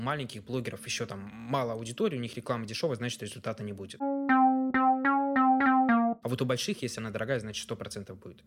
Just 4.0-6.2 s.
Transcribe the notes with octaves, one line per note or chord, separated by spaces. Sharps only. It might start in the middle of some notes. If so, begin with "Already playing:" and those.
Already playing: C#4
C4
C4
C#4
C4
C#4
C4
A#3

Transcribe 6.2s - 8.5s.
А вот у больших, если она дорогая, значит 100% процентов будет.